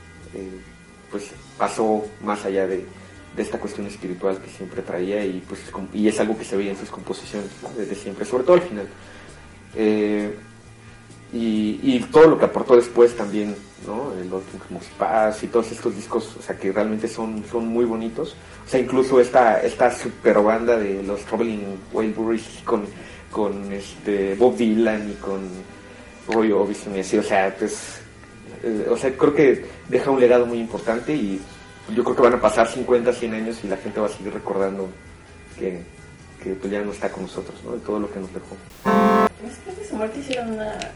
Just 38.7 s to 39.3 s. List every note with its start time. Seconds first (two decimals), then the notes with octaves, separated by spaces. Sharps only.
38.86 C3 F3 G3 A3
38.94 G#3
39.01 G3